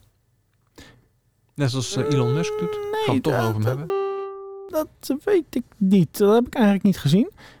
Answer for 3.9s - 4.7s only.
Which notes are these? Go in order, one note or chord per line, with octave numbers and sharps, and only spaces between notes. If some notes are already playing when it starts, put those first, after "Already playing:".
Already playing: G4